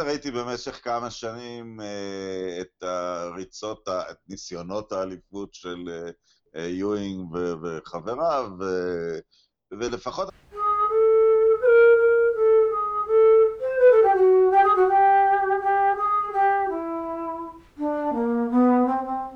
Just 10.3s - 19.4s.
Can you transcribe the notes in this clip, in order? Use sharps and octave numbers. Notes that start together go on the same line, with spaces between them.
G#4
A4
B4
A#4
A#4
A4
G#4
A4
C5
B4
A4
G4
F#4
G4
G#4
F#4
G4
G4
G#4
G4
E4
D4
A#3
B3
C4
C4